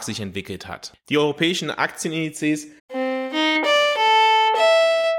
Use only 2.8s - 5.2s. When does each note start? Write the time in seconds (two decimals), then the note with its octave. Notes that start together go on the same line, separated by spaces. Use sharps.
2.92 C4
3.34 D#4
3.65 D5
3.98 A4
4.56 E5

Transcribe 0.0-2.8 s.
sich entwickelt hat. Die europäischen Aktienindizes